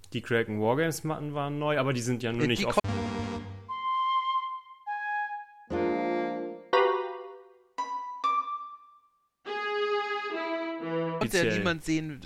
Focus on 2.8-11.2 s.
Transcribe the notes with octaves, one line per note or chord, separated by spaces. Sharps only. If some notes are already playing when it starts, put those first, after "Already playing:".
G2 A#3
C6
G#5
F3 G#3 A#3 D4 F4
F#4 G4 B4 F5 A#5 B5
B5
D6
G#4
E4
E3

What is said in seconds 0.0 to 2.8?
Die Kraken Wargames Matten waren neu, aber die sind ja nur Ja, nicht die konnte